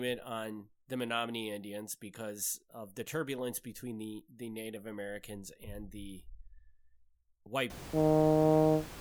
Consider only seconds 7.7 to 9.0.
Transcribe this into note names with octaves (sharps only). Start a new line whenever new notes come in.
D#3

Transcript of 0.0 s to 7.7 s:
it on the Menominee Indians because of the turbulence between the, the Native Americans and the white